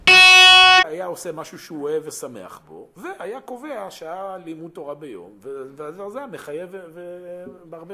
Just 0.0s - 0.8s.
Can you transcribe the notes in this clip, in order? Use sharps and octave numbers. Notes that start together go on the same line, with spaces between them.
F#4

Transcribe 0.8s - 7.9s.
היה עושה משהו שהוא אוהב ושמח בו, והיה קובע שהיה לימוד תורה ביום, והדבר הזה מחייב בהרבה